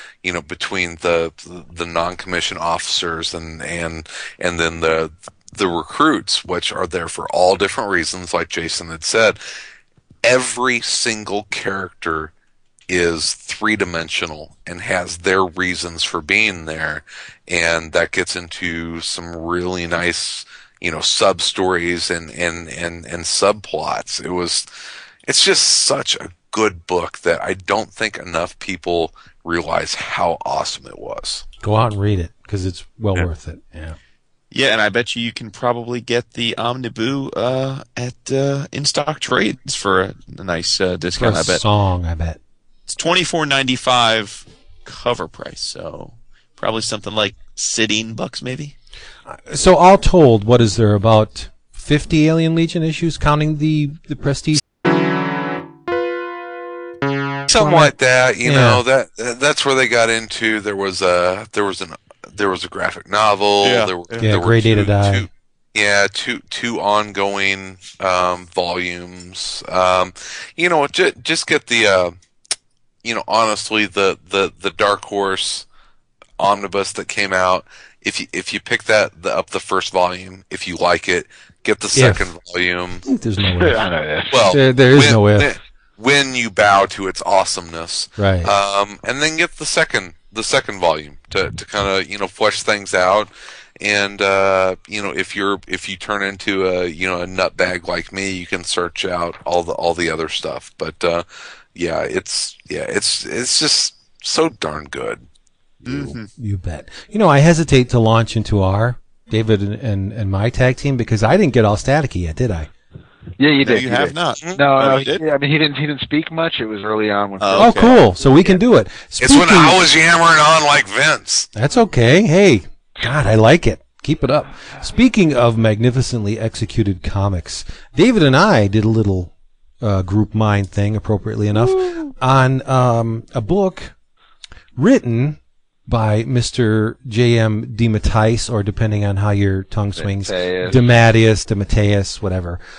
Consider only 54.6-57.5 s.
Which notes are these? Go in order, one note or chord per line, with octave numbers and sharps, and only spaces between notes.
D3 E3 F#3 C#4 E4
F4 B4
C#3